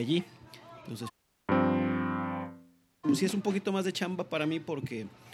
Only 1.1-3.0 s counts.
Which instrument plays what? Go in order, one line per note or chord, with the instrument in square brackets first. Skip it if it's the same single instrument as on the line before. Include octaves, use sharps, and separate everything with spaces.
[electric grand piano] G2 F3 C4